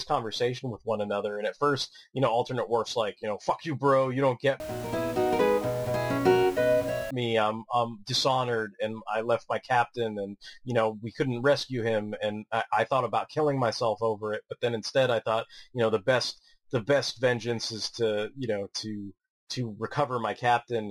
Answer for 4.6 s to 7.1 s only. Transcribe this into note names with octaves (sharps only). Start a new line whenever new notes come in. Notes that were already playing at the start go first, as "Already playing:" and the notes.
Already playing: D#4
A#2 F#4
A#4
B3 E4 G#4
D#4 F#4 A#4
A#4
G#3 G#4 B4
B2
B2
E4 G#4
C#4
F#4 A#4
C#4
B2 B4 D#5
B2
C#5 E5